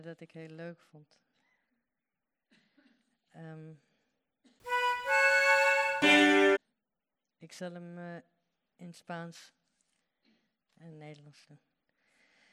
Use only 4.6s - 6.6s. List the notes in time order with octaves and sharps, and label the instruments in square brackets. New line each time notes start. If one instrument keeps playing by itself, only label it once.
[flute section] B4 B5
C#5 A5 F#6
[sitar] G3 D4 [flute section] F#5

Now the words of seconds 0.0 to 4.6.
dat ik heel leuk vond. Um,